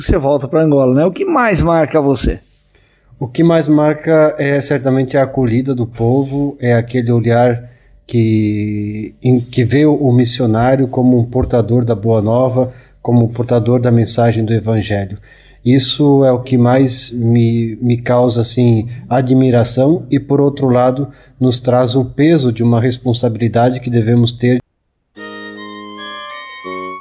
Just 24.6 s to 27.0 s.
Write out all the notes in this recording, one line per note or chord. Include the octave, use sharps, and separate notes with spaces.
G#2 A#4 D#5 A#6
C6
D5 G#6
A#6 C#7
F#2 C#6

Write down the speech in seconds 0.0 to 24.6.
que você volta para Angola, né, o que mais marca você? O que mais marca é certamente a acolhida do povo, é aquele olhar que, em, que vê o missionário como um portador da boa nova, como um portador da mensagem do evangelho. Isso é o que mais me, me causa assim admiração e por outro lado nos traz o peso de uma responsabilidade que devemos ter